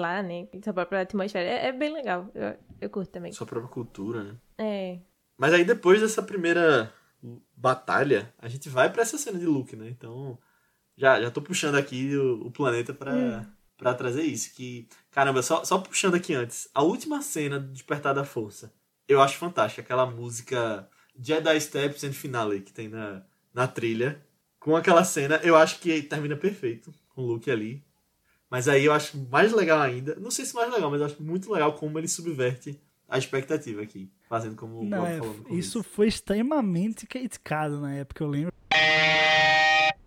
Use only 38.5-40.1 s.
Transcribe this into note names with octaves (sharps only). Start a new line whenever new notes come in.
D#5 G5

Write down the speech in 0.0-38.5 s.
lá, né? Sua própria atmosfera. É, é bem legal. Eu, eu curto também. Sua própria cultura, né? É. Mas aí depois dessa primeira batalha, a gente vai pra essa cena de Luke, né? Então, já, já tô puxando aqui o, o planeta pra, pra trazer isso. Que, caramba, só, só puxando aqui antes. A última cena do Despertar da Força, eu acho fantástica. Aquela música Jedi Steps and Finale que tem na, na trilha. Com aquela cena, eu acho que termina perfeito com o Luke ali. Mas aí eu acho mais legal ainda. Não sei se mais legal, mas eu acho muito legal como ele subverte a expectativa aqui. Fazendo como o Não, Bob é, falou isso foi extremamente criticado na época, eu lembro.